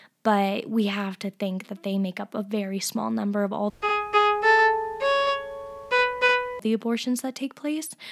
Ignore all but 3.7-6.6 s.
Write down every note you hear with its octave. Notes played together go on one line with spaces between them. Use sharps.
G#4
G#4
A4
C#5
B4
B4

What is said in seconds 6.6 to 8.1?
the abortions that take place.